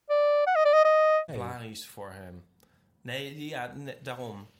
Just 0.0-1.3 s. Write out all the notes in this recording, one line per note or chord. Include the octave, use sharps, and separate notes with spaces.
D5
F#5
D#5
D5
D#5
D#5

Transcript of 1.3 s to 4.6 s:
exemplarisch voor hem. Nee, ja, nee, daarom.